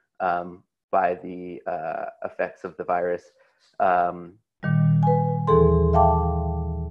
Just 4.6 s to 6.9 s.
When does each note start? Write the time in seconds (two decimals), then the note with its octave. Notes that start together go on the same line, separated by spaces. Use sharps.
4.63 A#2 D#3 G3
5.03 B4 G#5
5.47 D#2 E3 G#4 A4 C6
5.93 E5 F5 G5 A5 D6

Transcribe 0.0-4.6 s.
um, by the uh, effects of the virus, um,